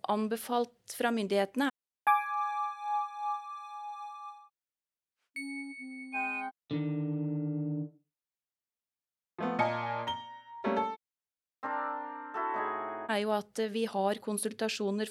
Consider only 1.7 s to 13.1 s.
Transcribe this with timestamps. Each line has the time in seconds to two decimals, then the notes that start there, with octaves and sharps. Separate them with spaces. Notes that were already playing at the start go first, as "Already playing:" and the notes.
2.07 G#5 D6
5.36 C#4 C#7
5.79 C4
6.13 G#3 G5 D#7
6.71 D3 D#3
9.39 F3 A3 B3
9.59 A#2 A#3 D#5 G#5 A5 C#7
10.07 A#5 G7
10.64 G3 A3 A#3 C#4
10.77 A4
11.63 C4 D4 A#4 D5
12.34 E4 F#4 A4
12.54 A2 D#4 G#4